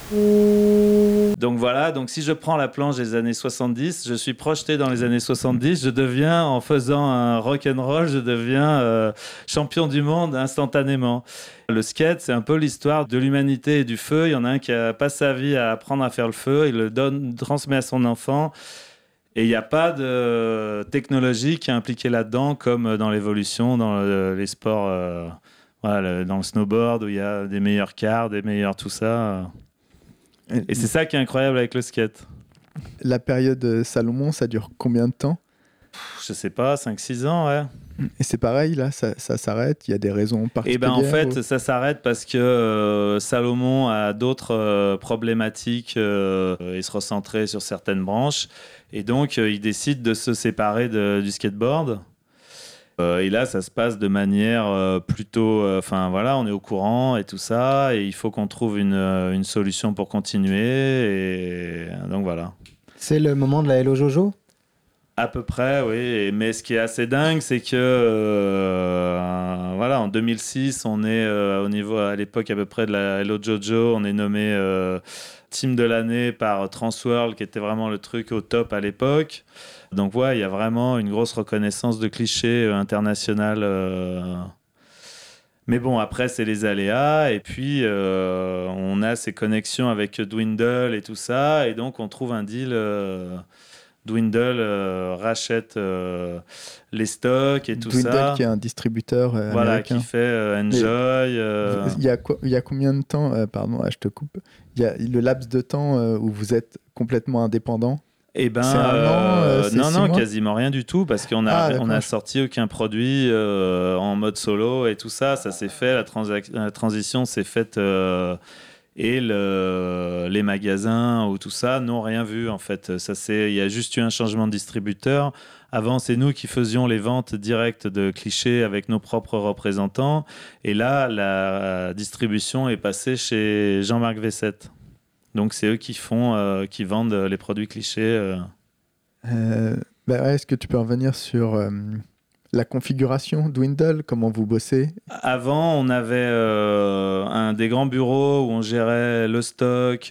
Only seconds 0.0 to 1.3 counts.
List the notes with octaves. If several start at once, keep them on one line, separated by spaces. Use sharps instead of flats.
G#3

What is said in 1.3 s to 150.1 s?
Donc voilà, donc si je prends la planche des années 70, je suis projeté dans les années 70, je deviens, en faisant un rock and roll, je deviens euh, champion du monde instantanément. Le skate, c'est un peu l'histoire de l'humanité et du feu. Il y en a un qui a pas sa vie à apprendre à faire le feu, il le donne, transmet à son enfant. Et il n'y a pas de technologie qui est impliquée là-dedans, comme dans l'évolution, dans le- les sports, euh, dans le snowboard, où il y a des meilleurs quarts, des meilleurs tout ça. Et c'est ça qui est incroyable avec le skate. La période euh, Salomon, ça dure combien de temps? Je sais pas, 5-6 ans, ouais. Et c'est pareil, là, ça, ça s'arrête, il y a des raisons Et particulières ben en fait, ou- ça s'arrête parce que euh, Salomon a d'autres euh, problématiques euh, et se recentrer sur certaines branches. Et donc, il décide de se séparer de- du skateboard. Euh, et là, ça se passe de manière euh, plutôt. Enfin, voilà, on est au courant et tout ça. Et il faut qu'on trouve une, euh, une solution pour continuer. Et donc, voilà. C'est le moment de la Hello Jojo? À peu près, oui. Mais ce qui est assez dingue, c'est que euh, voilà, en 2006, on est euh, au niveau à l'époque à peu près de la Hello Jojo, on est nommé euh, team de l'année par Transworld, qui était vraiment le truc au top à l'époque. Donc ouais, il y a vraiment une grosse reconnaissance de cliché euh, international. Mais bon, après, c'est les aléas. Et puis, on a ces connexions avec Dwindle et tout ça. Et donc, on trouve un deal. Dwindle euh, rachète euh, les stocks et tout Dwindle, ça. qui est un distributeur euh, Voilà, américain. qui fait Enjoy. Il y, a quoi- il y a combien de temps, pardon, ah, je te coupe, il y a le laps de temps où vous êtes complètement indépendant? Eh ben, an, non, non, quasiment rien du tout, parce qu'on a, Ah, on a sorti aucun produit euh, en mode solo et tout ça. Ça s'est fait, la, transition s'est faite euh, et le, les magasins ou tout ça n'ont rien vu en fait. Ça c'est, il y a juste eu un changement de distributeur. Avant, c'est nous qui faisions les ventes directes de clichés avec nos propres représentants, et là, la distribution est passée chez Jean-Marc Vessette. Donc c'est eux qui font, euh, qui vendent les produits clichés. euh. Euh, bah Est-ce que tu peux revenir sur euh, la configuration Dwindle, comment vous bossez? Avant, on avait euh, un des grands bureaux où on gérait le stock.